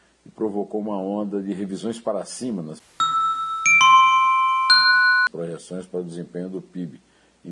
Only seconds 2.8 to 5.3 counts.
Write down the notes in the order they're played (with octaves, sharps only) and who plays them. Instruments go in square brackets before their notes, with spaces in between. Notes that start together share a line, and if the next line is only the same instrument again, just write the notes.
[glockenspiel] E6
D7
C6
F#6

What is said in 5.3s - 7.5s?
projeções para o desempenho do PIB em